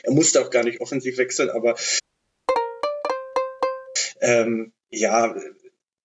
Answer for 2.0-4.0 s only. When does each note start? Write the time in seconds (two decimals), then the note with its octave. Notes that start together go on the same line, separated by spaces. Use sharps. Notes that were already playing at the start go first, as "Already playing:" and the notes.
2.49 C5
2.56 A#4
2.83 D5
3.05 D5
3.10 C5
3.36 C5
3.63 C5